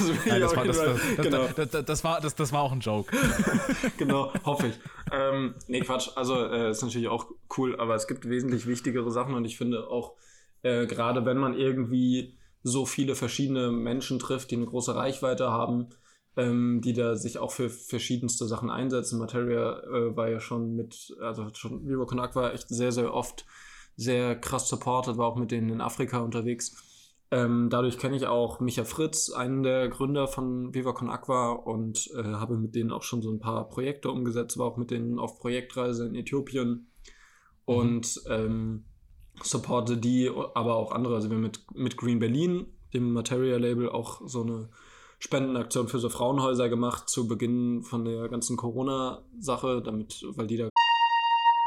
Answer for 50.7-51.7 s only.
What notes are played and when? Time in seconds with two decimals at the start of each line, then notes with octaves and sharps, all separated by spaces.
50.76 A#5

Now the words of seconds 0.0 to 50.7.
Das, war, das, das, das, war, das, das war auch ein Joke. genau, hoffe ich. Ähm, nee, Quatsch. Also äh, ist natürlich auch cool, aber es gibt wesentlich wichtigere Sachen und ich finde auch, äh, gerade wenn man irgendwie so viele verschiedene Menschen trifft, die eine große Reichweite haben, ähm, die da sich auch für verschiedenste Sachen einsetzen. Materia äh, war ja schon mit, also schon Viva Con Aqua echt sehr, sehr oft sehr krass supported, war auch mit denen in Afrika unterwegs. Ähm, dadurch kenne ich auch Micha Fritz, einen der Gründer von Viva Con Aqua und äh, habe mit denen auch schon so ein paar Projekte umgesetzt, war auch mit denen auf Projektreise in Äthiopien mhm. und ähm, supporte die, aber auch andere. Also wir mit, mit Green Berlin, dem Materia-Label, auch so eine Spendenaktion für so Frauenhäuser gemacht zu Beginn von der ganzen Corona-Sache, damit, weil die da